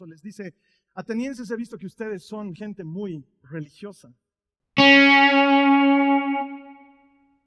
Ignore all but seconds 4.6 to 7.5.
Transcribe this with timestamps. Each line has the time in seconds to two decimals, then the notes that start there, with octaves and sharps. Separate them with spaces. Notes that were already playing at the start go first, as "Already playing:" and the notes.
4.78 C#4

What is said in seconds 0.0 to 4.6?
Les dice, atenienses he visto que ustedes son gente muy religiosa